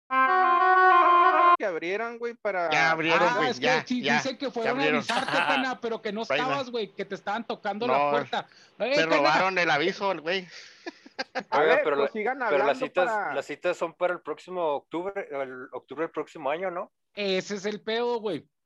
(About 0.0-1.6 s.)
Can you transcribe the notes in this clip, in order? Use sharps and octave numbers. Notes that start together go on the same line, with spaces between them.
C4
F#4
F4
F#4
F#4
F4
D#4
F4
F#4
D#4
F4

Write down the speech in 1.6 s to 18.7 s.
que abrieran, güey, para. Ya abrieron, ah, güey. es que sí, dice que fueron a avisarte, cana, pero que no estabas, güey, que te estaban tocando la puerta. me robaron el aviso, güey. A ver, pero, pues sigan pero las citas, las citas son para el próximo octubre, el octubre del próximo año, ¿no? Ese es el pedo, güey.